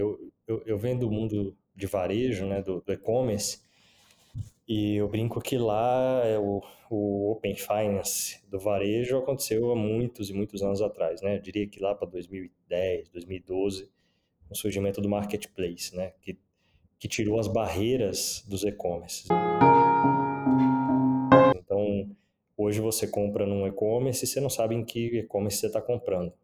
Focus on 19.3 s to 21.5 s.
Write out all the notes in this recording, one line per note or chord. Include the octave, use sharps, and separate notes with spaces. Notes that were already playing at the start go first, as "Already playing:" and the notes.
Already playing: F3 G#4
C#3 A#4
C#3
C3
C3
C#3 C5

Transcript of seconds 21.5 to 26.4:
Então, Hoje você compra num e-commerce e você não sabe em que e-commerce você está comprando.